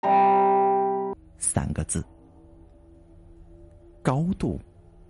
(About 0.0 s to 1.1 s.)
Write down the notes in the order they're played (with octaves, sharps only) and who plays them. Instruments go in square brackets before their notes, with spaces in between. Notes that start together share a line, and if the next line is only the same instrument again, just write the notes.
[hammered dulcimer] C3 G3 A#5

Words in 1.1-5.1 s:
三个字，高度